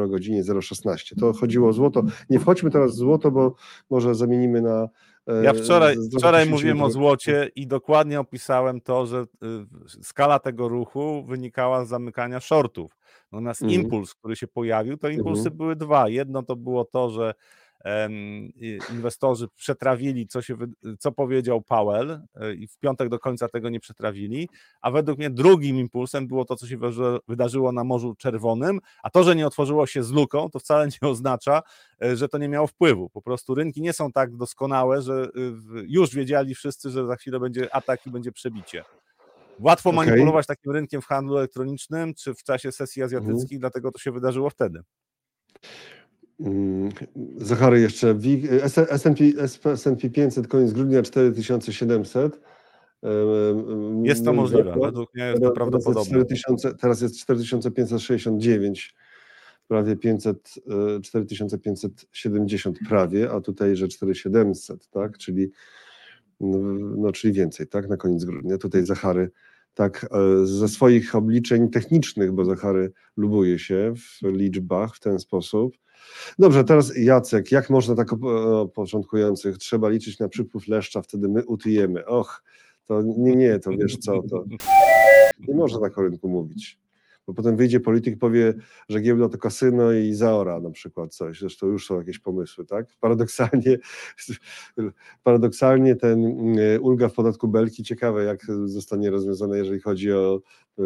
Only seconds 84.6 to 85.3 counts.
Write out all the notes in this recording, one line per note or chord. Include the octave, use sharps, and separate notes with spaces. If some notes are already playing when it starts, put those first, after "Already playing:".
G5
D5
E5
C#5